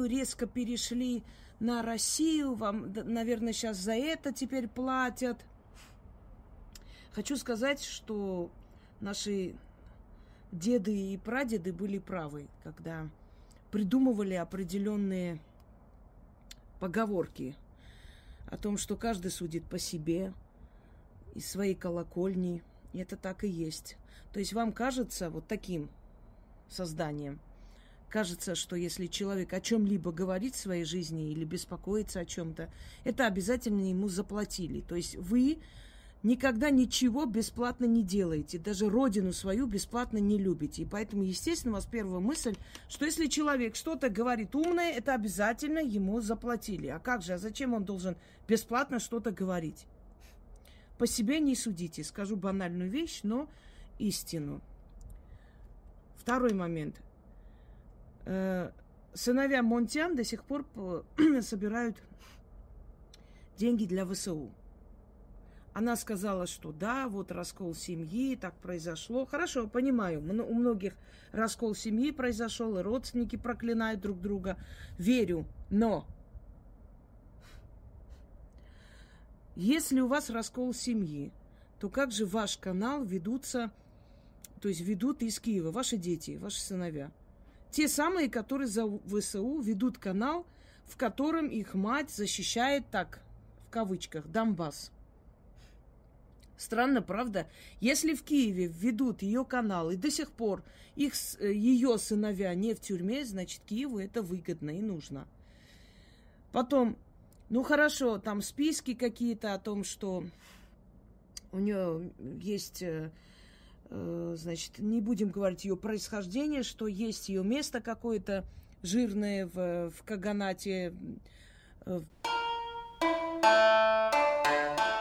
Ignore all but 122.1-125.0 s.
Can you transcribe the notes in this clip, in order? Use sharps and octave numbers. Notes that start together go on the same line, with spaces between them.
A#4
E4
A3
D4
D3
A3